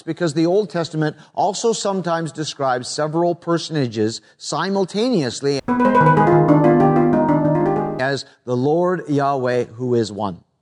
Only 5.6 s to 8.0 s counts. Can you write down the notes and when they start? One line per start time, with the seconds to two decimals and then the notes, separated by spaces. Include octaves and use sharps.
5.68 B3 B4
5.80 B4
5.85 G#3 C5
5.95 B4
6.01 D#3
6.06 B4
6.17 G#3 G#4
6.27 F4
6.32 D#3
6.48 D#3 D4
6.64 B3 F4
6.80 D#3 G4
6.96 B3 F4
7.13 G#3 D#4
7.29 D#3 D4
7.45 D#3 D#4
7.55 F4
7.60 G#3
7.66 G4
7.76 G#3 G#4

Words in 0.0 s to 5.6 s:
because the Old Testament also sometimes describes several personages simultaneously